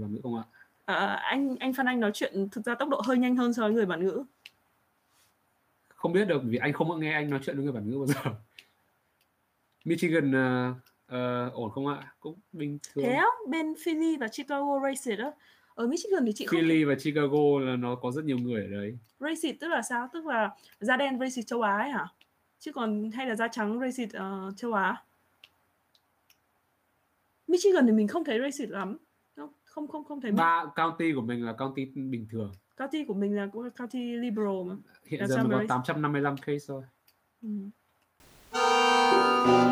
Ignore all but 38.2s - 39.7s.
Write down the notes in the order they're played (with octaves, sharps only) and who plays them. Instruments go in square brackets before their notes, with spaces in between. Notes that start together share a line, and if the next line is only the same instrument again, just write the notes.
[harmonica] A3 A#4 G5 [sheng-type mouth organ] B3 F6
[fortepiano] G3
[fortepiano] B2 G5 [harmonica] F3 C4 D4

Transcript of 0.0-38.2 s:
bản ngữ không ạ? Ờ, anh anh Phan Anh nói chuyện thực ra tốc độ hơi nhanh hơn so với người bản ngữ. Không biết được vì anh không có nghe anh nói chuyện với người bản ngữ bao giờ. Michigan ờ, ờ, ổn không ạ? Cũng bình thường. Thế á bên Philly và Chicago Racing đó ở Michigan thì chị không Philly và Chicago là nó có rất nhiều người ở đấy. Racing tức là sao? Tức là da đen Racing châu Á ấy hả? Chứ còn hay là da trắng racist uh, châu Á Michigan thì mình không thấy racist lắm. Không không không không thấy ba county của mình là county bình thường. County của mình là county liberal. Mà hiện Là giờ mà có 855 case thôi. Ừ.